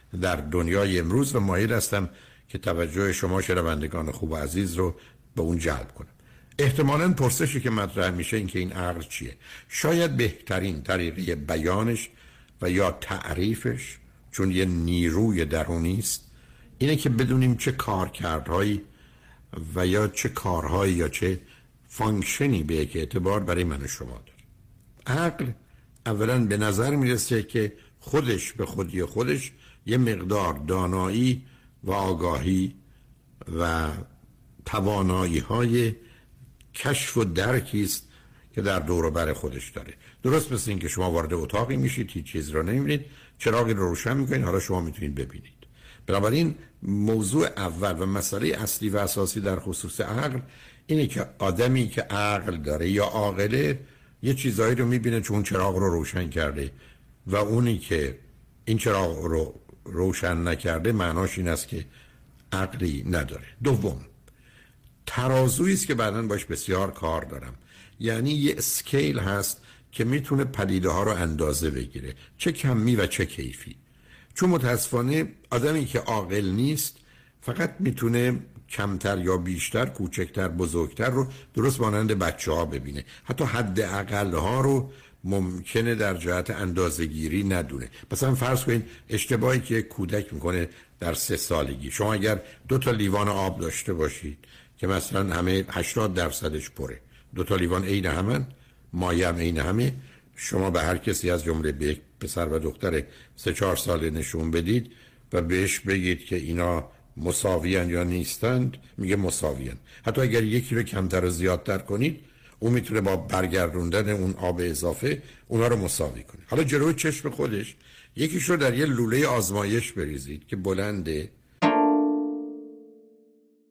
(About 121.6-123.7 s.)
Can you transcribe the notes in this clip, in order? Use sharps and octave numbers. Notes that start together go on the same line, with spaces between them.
A3 A#3 D4 F4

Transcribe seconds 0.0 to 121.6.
در دنیای امروز و مایل هستم که توجه شما شنوندگان خوب و عزیز رو به اون جلب کنم. احتمالا پرسشی که مطرح میشه این که این عقل چیه؟ شاید بهترین طریقه بیانش و یا تعریفش چون یه نیروی درونی است اینه که بدونیم چه کارکردهایی و یا چه کارهایی یا چه function ی به یک اعتبار برای من و شما داره. عقل اولا به نظر می‌رسه که خودش به خودی خودش یه مقدار دانایی و آگاهی و توانایی های کشف و درکی است که در دور بر خودش داره. درست مثل اینکه شما وارد اتاقی میشید هیچ چیز رو نمی‌بینید چراغی رو روشن می‌کنید حالا شما می‌تونید ببینید. بنابراین موضوع اول و مسئله اصلی و اساسی در خصوص عقل اینه که آدمی که عقل داره یا عاقله یه چیزایی رو می‌بینه چون چراغ رو روشن کرده و اونی که این چراغ رو روشن نکرده معناش این است که عقلی نداره. دوم ترازویی است که بعدا باش بسیار کار دارم. یعنی یه اسکیل هست که می‌تونه پدیده ها رو اندازه بگیره. چه کمی و چه کیفی. چون متاسفانه آدمی که عاقل نیست فقط می‌تونه کمتر یا بیشتر کوچکتر بزرگتر رو درست مانند بچه ها ببینه. حتی حد اقل ها رو ممکنه در جهت اندازگیری ندونه. مثلا فرض کنید اشتباهی که کودک می‌کنه در سه سالگی. شما اگر دو تا لیوان آب داشته باشید که مثلا همه 80 درصدش پره دو تا لیوان عین همن مایه هم عین همه شما به هر کسی از جمله به پسر و دختر سه چهار ساله نشون بدید و بهش بگید که اینا مساویان یا نیستند میگه مساویان. حتی اگر یکی رو کمتر و زیادتر کنید اون می‌تونه با برگردوندن اون آب اضافه اونا رو مساوی کنه. حالا جلوی چشم خودش یکیش رو در یه لوله آزمایش بریزید که بلنده